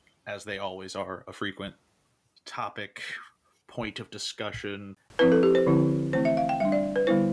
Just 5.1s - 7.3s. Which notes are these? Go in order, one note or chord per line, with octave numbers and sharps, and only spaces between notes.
F3 C4 E4 B4
A4
G4
C5
D3 F3 C4 E4
E3 A3 C4 E4 C5
E5
F5
G5
G3 D4 E5
D5
B4
D3 G3 B3 E4 C5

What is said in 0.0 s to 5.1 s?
as they always are a frequent topic point of discussion.